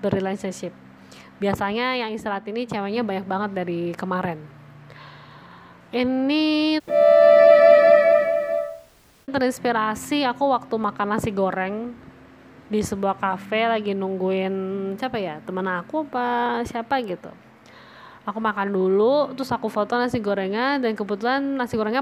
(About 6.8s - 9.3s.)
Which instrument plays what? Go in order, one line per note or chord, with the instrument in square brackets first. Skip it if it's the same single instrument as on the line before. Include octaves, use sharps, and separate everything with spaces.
[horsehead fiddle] D5 E5